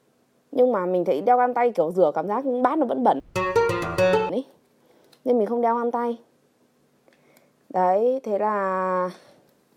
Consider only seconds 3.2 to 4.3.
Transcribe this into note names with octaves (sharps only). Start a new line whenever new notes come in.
F#3
A#4
F3
E2
F#3
A4